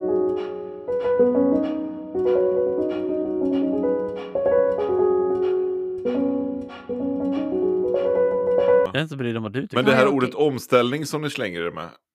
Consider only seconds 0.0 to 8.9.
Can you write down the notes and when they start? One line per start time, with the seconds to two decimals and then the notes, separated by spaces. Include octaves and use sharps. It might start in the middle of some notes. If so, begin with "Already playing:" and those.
Already playing: D#4 F#4 C#5
0.08 G#4
0.88 B4
1.04 B4
1.19 B3
1.35 C#4
1.51 D#4
2.15 F#4
2.25 B4
2.35 C#5
2.56 B4
2.67 F#4
2.78 D#4
2.93 F#4
3.09 D#4
3.25 F#4
3.41 C#4
3.51 C#4
3.62 D#4
3.73 G#4
3.83 B4
4.35 C#5
4.46 C#5
4.51 B4
4.78 G#4
4.89 F#4
4.99 G#4
5.30 F#4
6.05 B3
6.15 C#4
6.89 B3
7.00 C#4
7.20 C#4
7.36 D#4
7.52 F#4
7.62 G#4
7.84 B4
7.94 C#5
8.05 B4
8.15 B4
8.31 B4
8.47 B4
8.58 C#5
8.68 B4